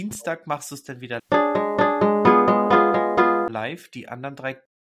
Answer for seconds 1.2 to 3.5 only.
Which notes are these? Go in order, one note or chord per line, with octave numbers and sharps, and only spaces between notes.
D4 G#4
G#3
D4 G#4
G#3
B3 F4 G#4
G#3
B3 F4 G#4
G#3
B3 F4 G#4